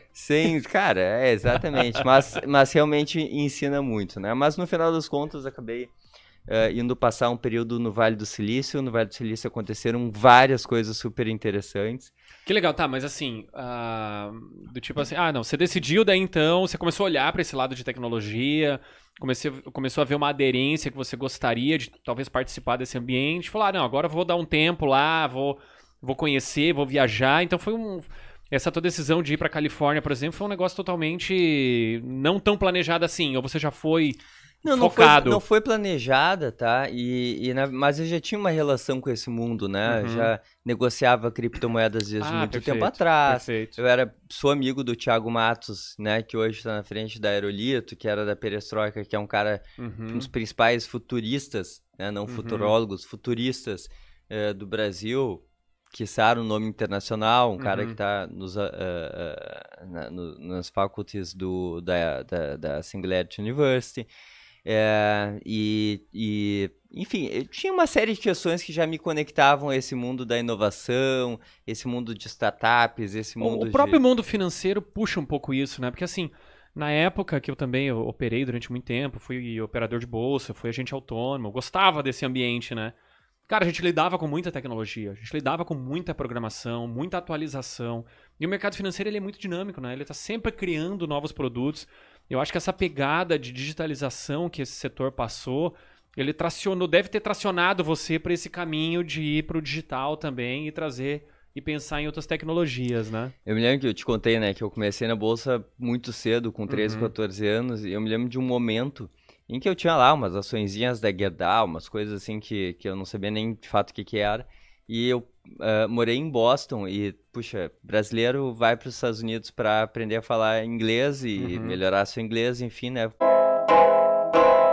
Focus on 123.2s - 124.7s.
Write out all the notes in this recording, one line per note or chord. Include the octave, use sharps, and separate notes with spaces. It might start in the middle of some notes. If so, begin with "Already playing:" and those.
Already playing: E3 G#3 C4 E4
E3 G#3 C4 E4
E3 G#3 C4 E4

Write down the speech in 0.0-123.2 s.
Sem, cara, é exatamente. Mas, mas realmente ensina muito, né? Mas no final das contas, acabei eh, indo passar um período no Vale do Silício. No Vale do Silício aconteceram várias coisas super interessantes. Que legal, tá, mas assim, ah, do tipo assim, ah, não, você decidiu daí então, você começou a olhar pra esse lado de tecnologia, comecei, começou a ver uma aderência que você gostaria de talvez participar desse ambiente, falou, ah, não, agora vou dar um tempo lá, vou, vou conhecer, vou viajar, então foi um... Essa tua decisão de ir pra Califórnia, por exemplo, foi um negócio totalmente não tão planejado assim, ou você já foi... Não, não foi, não foi planejada, tá? E, e na- mas eu já tinha uma relação com esse mundo, né? Uhum. Já negociava criptomoedas desde Ah, muito perfeito, tempo atrás. Perfeito. Eu era, sou amigo do Thiago Matos, né? Que hoje está na frente da Aerolito, que era da Perestroika, que é um cara um Uhum. dos principais futuristas, né, não Uhum. futurólogos, futuristas eh, do Brasil, que o nome internacional, um cara Uhum. que está nos, ah, ah, ah, na- no- nas faculties do, da, da, da Singularity University. Eh, e, e, enfim, eu tinha uma série de questões que já me conectavam a esse mundo da inovação, esse mundo de startups, esse O- mundo O próprio de... mundo financeiro puxa um pouco isso, né? Porque assim, na época que eu também eu operei durante muito tempo, fui operador de bolsa, fui agente autônomo, gostava desse ambiente, né? Cara, a gente lidava com muita tecnologia, a gente lidava com muita programação, muita atualização. E o mercado financeiro ele é muito dinâmico, né? Ele está sempre criando novos produtos. Eu acho que essa pegada de digitalização que esse setor passou, ele tracionou, deve ter tracionado você para esse caminho de ir para o digital também e trazer e pensar em outras tecnologias, né? Eu me lembro que eu te contei, né, que eu comecei na bolsa muito cedo, com 13, Uhum. 14 anos, e eu me lembro de um momento em que eu tinha lá umas açõezinhas da Gerdau, umas coisas assim que, que eu não sabia nem de fato o que que era, e eu ah, morei em Boston e, puxa, brasileiro vai para os Estados Unidos para aprender a falar inglês e Uhum. melhorar seu inglês, enfim, né?